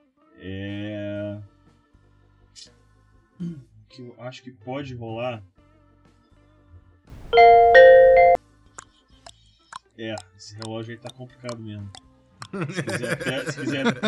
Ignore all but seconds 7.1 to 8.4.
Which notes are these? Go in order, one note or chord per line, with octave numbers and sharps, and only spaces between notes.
A#4 F5
C5 A#6
F5